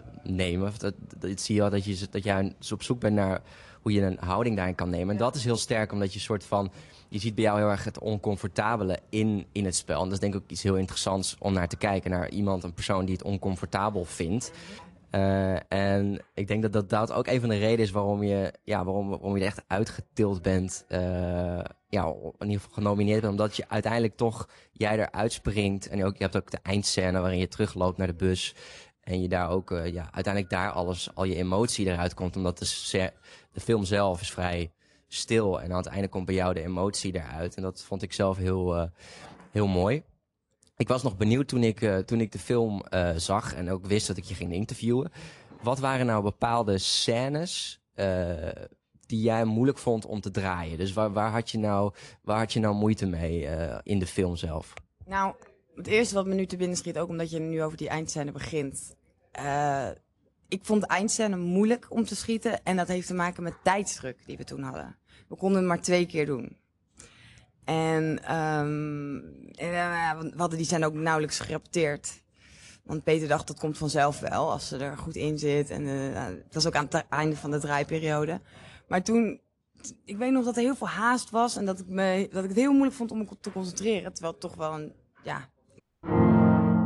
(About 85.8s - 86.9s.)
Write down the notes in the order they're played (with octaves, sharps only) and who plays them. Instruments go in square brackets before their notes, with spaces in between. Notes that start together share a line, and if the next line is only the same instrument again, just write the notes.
[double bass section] F2 A2 D#3 F3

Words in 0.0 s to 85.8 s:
nemen. Dat, dat, zie je al dat, je, dat jij op zoek bent naar hoe je een houding daarin kan nemen. En dat is heel sterk, omdat je een soort van. Je ziet bij jou heel erg het oncomfortabele in, in het spel. En dat is denk ik ook iets heel interessants om naar te kijken. Naar iemand, een persoon die het oncomfortabel vindt. Uh, en ik denk dat, dat dat ook een van de redenen is waarom je, ja, waarom, waarom je echt uitgetild bent. Uh, ja, in ieder geval genomineerd bent. Omdat je uiteindelijk toch, jij eruit springt. En ook, je hebt ook de eindscène waarin je terugloopt naar de bus. En je daar ook, uh, ja, uiteindelijk daar alles, al je emotie eruit komt. Omdat de, de film zelf is vrij stil. En aan het einde komt bij jou de emotie eruit. En dat vond ik zelf heel, heel mooi. Ik was nog benieuwd toen ik, uh, toen ik de film uh, zag en ook wist dat ik je ging interviewen. Wat waren nou bepaalde scènes uh, die jij moeilijk vond om te draaien? Dus waar, waar, had, je nou, waar had je nou moeite mee in de film zelf? Nou, het eerste wat me nu te binnen schiet, ook omdat je nu over die eindscène begint. ik vond de eindscène moeilijk om te schieten en dat heeft te maken met tijdsdruk die we toen hadden. We konden het maar twee keer doen. En, um, we hadden die zijn ook nauwelijks gerepeteerd. Want Peter dacht dat komt vanzelf wel als ze er goed in zit. En uh, het was ook aan het einde van de draaiperiode. Maar toen, ik weet nog dat er heel veel haast was en dat ik, me, dat ik het heel moeilijk vond om me te concentreren. Terwijl toch wel een, ja,